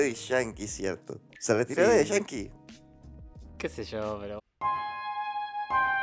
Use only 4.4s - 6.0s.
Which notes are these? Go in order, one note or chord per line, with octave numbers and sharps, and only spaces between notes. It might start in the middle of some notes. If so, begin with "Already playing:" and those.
G#5 C6
G5 C6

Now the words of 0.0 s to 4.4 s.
Daddy Yankee, cierto. ¿Se retiró Sí. de Yankee? Qué sé yo, pero